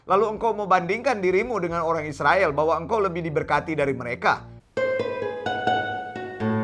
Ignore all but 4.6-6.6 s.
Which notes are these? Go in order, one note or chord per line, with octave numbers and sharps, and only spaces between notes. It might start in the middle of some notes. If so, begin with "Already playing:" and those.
C5
B4
G#4
F#5
F#5
F#4
A2